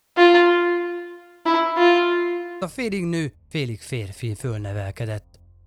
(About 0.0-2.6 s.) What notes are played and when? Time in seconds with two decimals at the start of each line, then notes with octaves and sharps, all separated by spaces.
0.17 F4
1.46 E4
1.77 F4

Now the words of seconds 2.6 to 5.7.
a félig nő, félig férfi fölnevelkedett.